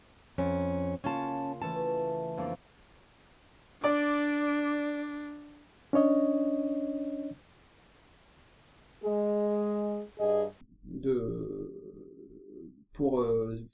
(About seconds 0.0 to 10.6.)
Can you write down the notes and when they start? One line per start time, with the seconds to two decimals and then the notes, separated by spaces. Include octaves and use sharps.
0.38 F2 C#4
1.04 C#3 A#3 C#4 F4 A5
1.62 E3 A3 C#4 A5
2.37 F2 A#3 D4
3.84 D4 D5 D6
5.93 C#4 D4 C#5 D#5
9.03 G#3 G#4
10.19 G2 G#4 D#5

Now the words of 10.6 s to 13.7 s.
de pour euh,